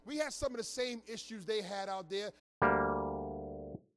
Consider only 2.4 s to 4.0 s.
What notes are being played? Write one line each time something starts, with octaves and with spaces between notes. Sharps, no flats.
D2 G3 A#3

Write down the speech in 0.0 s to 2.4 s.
we had some of the same issues they had out there.